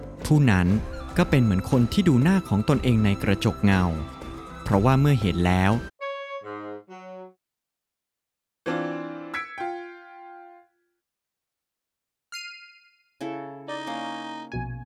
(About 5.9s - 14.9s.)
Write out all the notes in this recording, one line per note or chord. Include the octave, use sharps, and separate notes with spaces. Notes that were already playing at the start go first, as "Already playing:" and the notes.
C#5
G#2
F#3
E3 C4 D4 F4
E6 G#6 B6 C#7 D7
F4 G5
F6 C7 D#7
C#3 E4 A4
D#4 D5
A#3 C#4
A#1 B2 G#5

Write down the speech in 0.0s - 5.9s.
ผู้นั้นก็เป็นเหมือนคนที่ดูหน้าของตนเองในกระจกเงาเพราะว่าเมื่อเห็นแล้ว